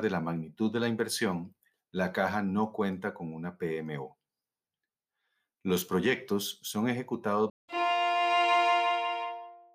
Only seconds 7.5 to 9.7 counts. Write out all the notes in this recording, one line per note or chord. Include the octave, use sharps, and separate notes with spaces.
F4 A#4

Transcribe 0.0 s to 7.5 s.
de la magnitud de la inversión, la caja no cuenta con una PMO. Los proyectos son ejecutados